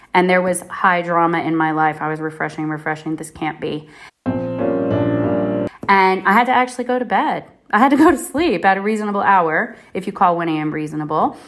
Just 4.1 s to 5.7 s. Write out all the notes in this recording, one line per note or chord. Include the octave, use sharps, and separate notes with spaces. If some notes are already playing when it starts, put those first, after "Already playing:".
A#1 C4
A#2 G3 C#4
A#1 D4
A#2 G3